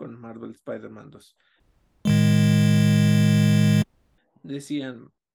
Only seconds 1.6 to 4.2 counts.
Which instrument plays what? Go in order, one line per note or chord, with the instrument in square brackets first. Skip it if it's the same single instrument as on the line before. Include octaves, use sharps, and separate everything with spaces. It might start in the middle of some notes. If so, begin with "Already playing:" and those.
[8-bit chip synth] A2 D#3 G#3